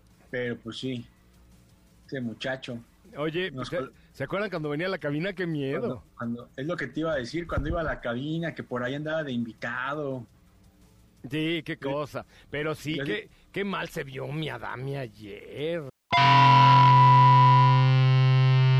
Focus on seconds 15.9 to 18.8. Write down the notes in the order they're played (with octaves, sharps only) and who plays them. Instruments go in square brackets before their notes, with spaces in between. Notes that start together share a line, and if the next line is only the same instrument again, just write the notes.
[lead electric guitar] C3 F5 [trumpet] B5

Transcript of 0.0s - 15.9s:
pero pues sí, ese muchacho. Oye, Nos ¿se, acuerdan cuando venía a la cabina? ¡Qué miedo! Cuando, cuando- es lo que te iba a decir, cuando iba a la cabina, que por ahí andaba de invitado. Sí, qué cosa. Pero sí, qué, qué mal se vio mi Adame ayer.